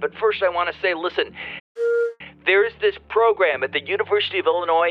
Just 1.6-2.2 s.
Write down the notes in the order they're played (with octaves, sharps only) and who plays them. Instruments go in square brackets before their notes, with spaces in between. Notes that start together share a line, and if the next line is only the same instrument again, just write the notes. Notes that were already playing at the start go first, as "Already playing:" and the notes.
[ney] A#4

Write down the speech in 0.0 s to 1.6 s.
But first, I want to say listen,